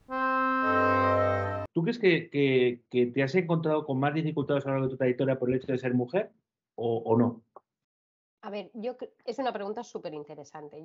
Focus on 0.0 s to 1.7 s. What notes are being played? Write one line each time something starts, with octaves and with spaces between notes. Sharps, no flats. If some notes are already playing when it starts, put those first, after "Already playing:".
C4
G2 A4 D#5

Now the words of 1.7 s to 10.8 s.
¿Tú crees que, te has encontrado con más dificultades a lo largo de tu trayectoria por el hecho de ser mujer o, no? A ver, yo es una pregunta súper interesante.